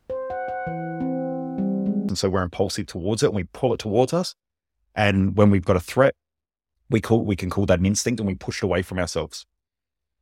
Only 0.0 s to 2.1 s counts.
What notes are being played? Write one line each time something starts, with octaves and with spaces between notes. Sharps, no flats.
C5
F#5
F#5
E3
C4
G3
G#3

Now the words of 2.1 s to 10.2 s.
And so we're impulsive towards it and we pull it towards us. And when we've got a threat, we call, we can call that an instinct and we push it away from ourselves.